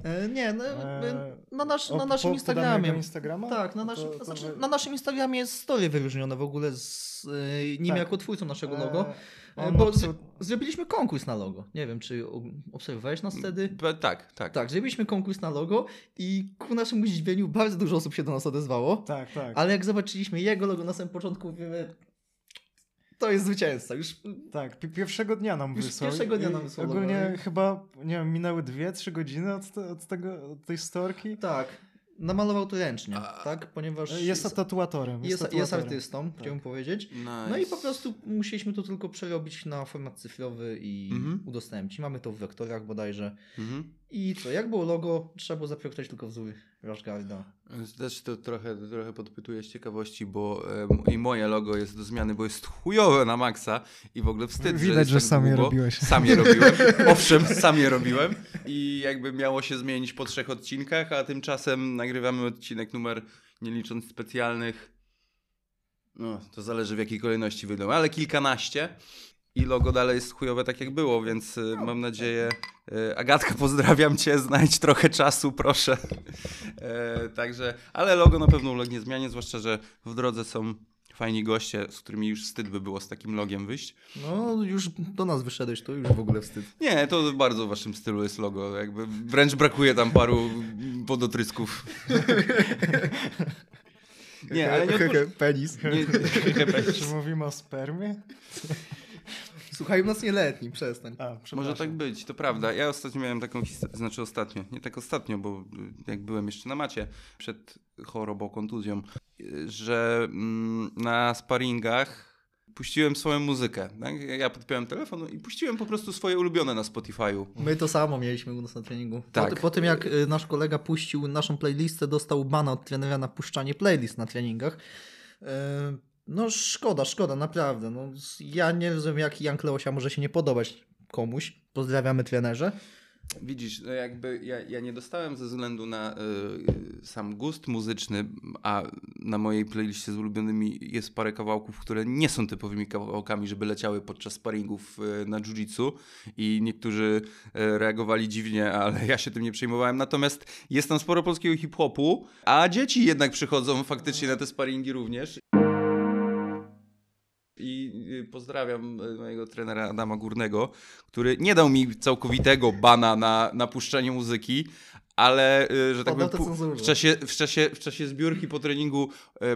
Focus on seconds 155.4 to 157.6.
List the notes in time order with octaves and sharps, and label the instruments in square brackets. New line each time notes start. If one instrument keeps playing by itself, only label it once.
[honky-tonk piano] G#2 D#3 A#3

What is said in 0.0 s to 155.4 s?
E, nie, no, na, nasz, na po- naszym podamy Instagramie. Instagrama? Tak, na To- naszym, to znaczy, wy- na naszym Instagramie jest story wyróżnione w ogóle z nim Tak. jako twórcą naszego logo. Bo z, zrobiliśmy konkurs na logo. Nie wiem, czy obserwowałeś nas wtedy? Be- Tak, tak. Tak, zrobiliśmy konkurs na logo i ku naszemu zdziwieniu bardzo dużo osób się do nas odezwało. Tak, tak. Ale jak zobaczyliśmy jego logo na samym początku, mówimy, to jest zwycięzca. Już Tak, pi- pierwszego dnia nam Już wysłał. pierwszego dnia nam wysłał Ogólnie chyba, nie wiem, minęły dwie, trzy godziny od, te, od, tego, od tej storki. tak. Namalował to ręcznie, A- tak? Ponieważ Jest tatuatorem. jest, jest tatuatorem. artystą, chciałbym powiedzieć. Nice. No i po prostu musieliśmy to tylko przerobić na format cyfrowy i Mhm. udostępnić. Mamy to w wektorach bodajże. Mhm. I co, jak było logo, trzeba było zaprojektować tylko wzór Rashgarda. Też to trochę, trochę podpytuję z ciekawości, bo e, i moje logo jest do zmiany, bo jest chujowe na maksa i w ogóle wstyd, Widać, jest że tak sam je robiłeś. Sam je robiłem. Owszem, sam je robiłem i jakby miało się zmienić po trzech odcinkach, a tymczasem nagrywamy odcinek numer, nie licząc specjalnych, no to zależy w jakiej kolejności wyjdą, ale kilkanaście. I logo dalej jest chujowe tak jak było, więc y, mam nadzieję. y, Agatka, pozdrawiam cię, znajdź trochę czasu, proszę. E, także, ale logo na pewno ulegnie zmianie, zwłaszcza, że w drodze są fajni goście, z którymi już wstyd by było z takim logiem wyjść. No, już do nas wyszedłeś, to już w ogóle wstyd. Nie, to bardzo w waszym stylu jest logo. Jakby wręcz brakuje tam paru podotrysków. Nie, ale nie, Penis. nie, Czy mówimy o spermie? Słuchaj, nas nieletni, przestań. A. Może tak być, to prawda. Ja ostatnio miałem taką historię, znaczy ostatnio, nie tak ostatnio, bo y, jak byłem jeszcze na macie przed chorobą, kontuzją, że mm, na sparingach puściłem swoją muzykę. Tak? Ja podpiąłem telefon i puściłem po prostu swoje ulubione na Spotify'u. My to samo mieliśmy u nas na treningu. Tak. Po, po tym jak y, nasz kolega puścił naszą playlistę, dostał bana od trenera na puszczanie playlist na treningach. Y, No szkoda, szkoda, naprawdę. No, ja nie rozumiem, jak Jan Kleosia może się nie podobać komuś. Pozdrawiamy trenerze. Widzisz, no jakby ja, ja nie dostałem ze względu na y, sam gust muzyczny, a na mojej playliście z ulubionymi jest parę kawałków, które nie są typowymi kawałkami, żeby leciały podczas sparingów y, na jiu-jitsu i niektórzy y, reagowali dziwnie, ale ja się tym nie przejmowałem. Natomiast jest tam sporo polskiego hip-hopu, a dzieci jednak przychodzą faktycznie na te sparingi również